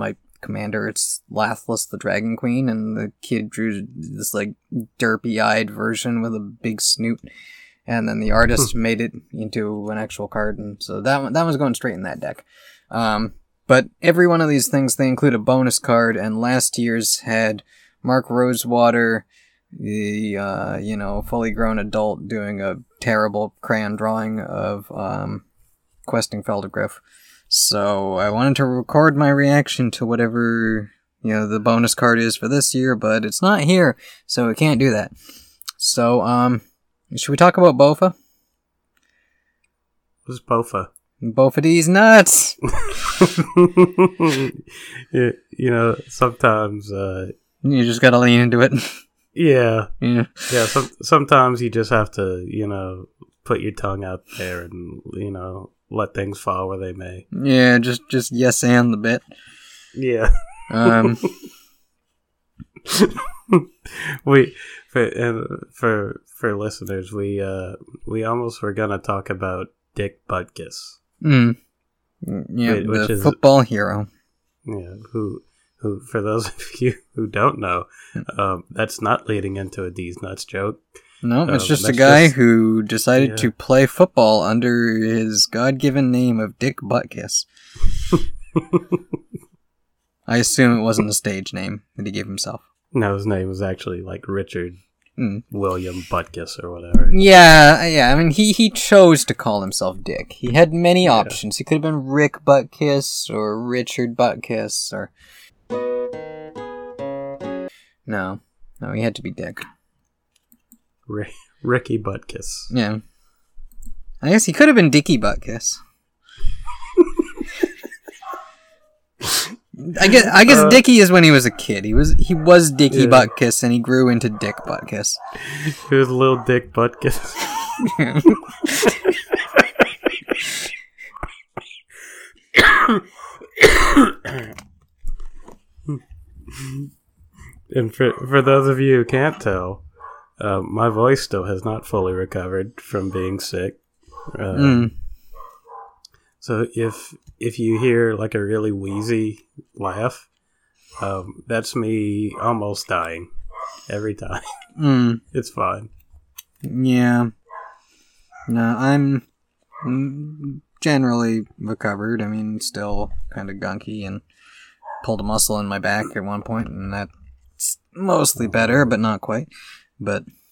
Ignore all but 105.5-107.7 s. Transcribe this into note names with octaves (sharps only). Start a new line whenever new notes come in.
B3 F#4 B4 D#5
D#3
B3 G#4
C#3
F#3 C#4 G#4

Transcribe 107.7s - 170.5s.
no, no. He had to be Dick. Ri- Ricky Butkus. Yeah. I guess he could have been Dickie Butkiss. I guess I guess Uh, Dickie is when he was a kid. He was he was Dickie Yeah. Butkiss and he grew into Dick Butkiss. He was little Dick Butkus. and for for those of you who can't tell, uh, my voice still has not fully recovered from being sick. Uh, Mm. So if if you hear like a really wheezy laugh, um, that's me almost dying every time. Mm. it's fine. Yeah. No, I'm mm, generally recovered. I mean, still kind of gunky and pulled a muscle in my back at one point, and that's mostly better, but not quite. But